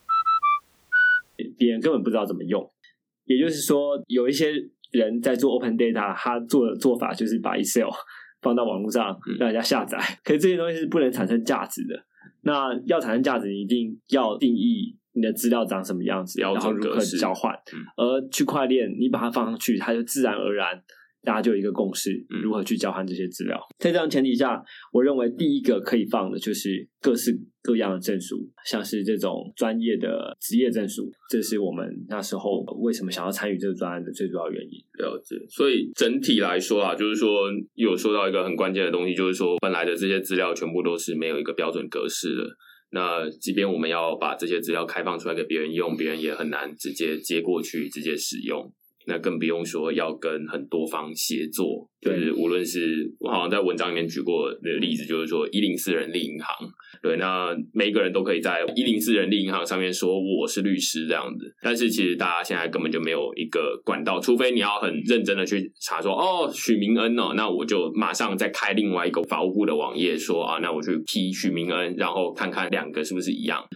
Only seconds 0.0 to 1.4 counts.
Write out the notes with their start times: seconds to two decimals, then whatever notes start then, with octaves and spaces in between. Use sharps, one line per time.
0.09 E6
0.26 E6
0.43 D6
0.93 F#6